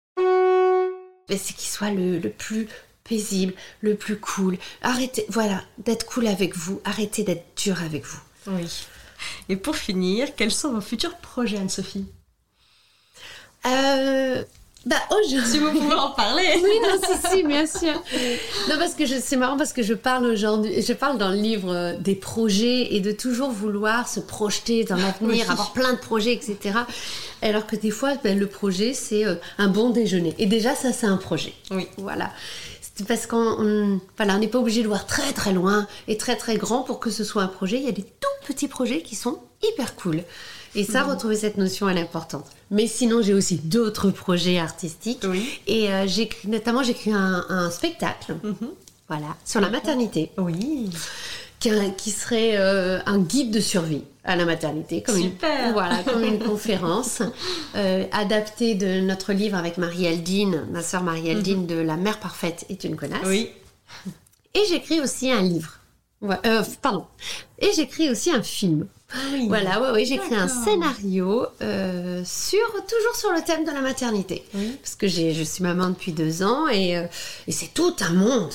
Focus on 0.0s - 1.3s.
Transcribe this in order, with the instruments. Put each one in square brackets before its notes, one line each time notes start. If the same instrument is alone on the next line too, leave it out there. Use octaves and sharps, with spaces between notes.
[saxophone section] F#4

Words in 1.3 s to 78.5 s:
ben, c'est qu'il soit le, le plus paisible, le plus cool. Arrêtez, voilà, d'être cool avec vous. Arrêtez d'être dur avec vous. Oui. Et pour finir, quels sont vos futurs projets, Anne-Sophie? Euh, bah, aujourd'hui. Si vous pouvez en parler Oui, non, si, si, bien sûr. Non, parce que je- c'est marrant parce que je parle aujourd'hui, je parle dans le livre euh, des projets et de toujours vouloir se projeter dans l'avenir, Oui. avoir plein de projets, etc. Alors que des fois, ben, le projet, c'est euh, un bon déjeuner. Et déjà, ça, c'est un projet. Oui. Voilà. Parce qu'on on- voilà, n'est pas obligé de voir très très loin et très très grand pour que ce soit un projet. Il y a des tout petits projets qui sont hyper cool. Et ça, retrouver cette notion, elle est importante. Mais sinon, j'ai aussi d'autres projets artistiques. Oui. Et euh, j'écris, notamment, j'écris un, un spectacle, voilà, sur la maternité, Oui. qui, qui serait euh, un guide de survie à la maternité, comme Super. une, voilà, comme une conférence euh, adaptée de notre livre avec Marie-Aldine, ma sœur Marie-Aldine, de La mère parfaite est une connasse. Oui. Et j'écris aussi un livre. Ouais, euh, pardon. Et j'écris aussi un film. Oui. Voilà, ouais, ouais, j'écris un D'accord. scénario euh, sur toujours sur le thème de la maternité. Oui. Parce que j'ai, je suis maman depuis deux ans et, euh, et c'est tout un monde